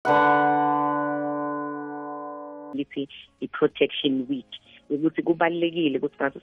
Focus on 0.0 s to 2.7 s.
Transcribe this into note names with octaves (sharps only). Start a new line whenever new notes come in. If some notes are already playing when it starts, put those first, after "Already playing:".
D3 B4 F#5